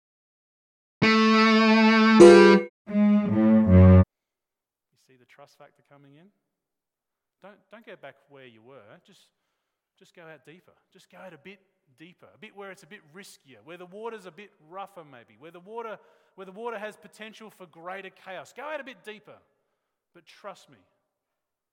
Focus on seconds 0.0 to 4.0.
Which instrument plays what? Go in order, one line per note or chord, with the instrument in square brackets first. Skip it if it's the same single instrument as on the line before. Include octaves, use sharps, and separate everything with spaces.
[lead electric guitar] A3
[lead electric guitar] G3 [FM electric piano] F4 G#4 B4
[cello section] G#3
A2
F#2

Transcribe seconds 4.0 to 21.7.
You see the trust factor coming in? Don't, don't go back where you were. Just, just go out deeper. Just go out a bit deeper, a bit where it's a bit riskier, where the water's a bit rougher, maybe, where the water, where the water has potential for greater chaos. Go out a bit deeper. But trust me,